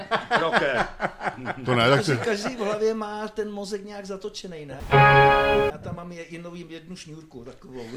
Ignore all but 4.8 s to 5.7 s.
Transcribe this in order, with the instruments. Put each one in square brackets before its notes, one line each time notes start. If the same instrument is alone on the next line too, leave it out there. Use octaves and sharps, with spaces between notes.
[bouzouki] C#3 G#3 C#4 [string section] G#4 G#5 G#6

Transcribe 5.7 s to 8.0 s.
Já tam mám je- jenom jednu šňůrku takovou.